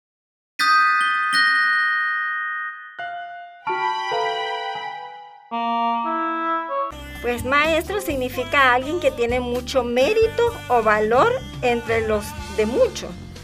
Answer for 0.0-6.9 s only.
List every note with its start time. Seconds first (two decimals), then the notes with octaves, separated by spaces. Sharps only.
0.59 D#6 F#6 G6 A6 B6 D#7
1.01 G7
1.33 F#6 A#6 G7
2.99 F5 F#6
3.67 F#4 G5 A5 B5 C#6 F6 D7
4.11 A4 B4 F5 A#5
4.75 G#5
5.52 A#3
6.05 E4
6.70 C#5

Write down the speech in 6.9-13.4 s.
Pues maestro significa alguien que tiene mucho mérito o valor entre los de muchos,